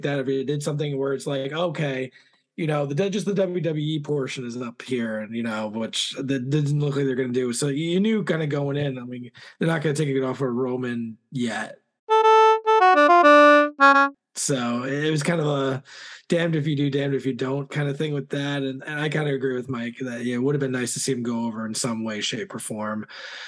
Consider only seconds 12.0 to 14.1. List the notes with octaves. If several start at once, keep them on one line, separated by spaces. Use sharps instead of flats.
A4
A4
A4
F#4
D4
F4
D4
C#4
C#4